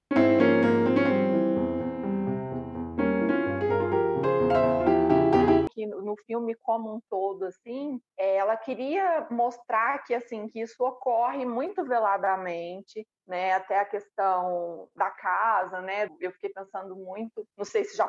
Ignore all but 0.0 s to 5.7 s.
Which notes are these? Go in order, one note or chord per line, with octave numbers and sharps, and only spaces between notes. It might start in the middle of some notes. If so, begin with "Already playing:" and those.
C#4
G#2 C4 E4
F3 A#3 C#4
G#2 A#3
F3 C4
C#4
G3 C4
E3
E2
E2
G3
C3
E2
E2
G3 A#3 C#4
E3
C#4 F4
G2
G#4
G2 A#4
F4 G#4
F3 G4 A#4
C#3
G#4 C5
E2
F5
C5 E5
E2
F4
F3 E4 G4
C#3 E4 G4
E2 G4
G#4
E4 G4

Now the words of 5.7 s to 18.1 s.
que no filme como um todo, assim, ela queria mostrar que, assim, que isso ocorre muito veladamente, né, até a questão da casa, né, eu fiquei pensando muito, não sei se já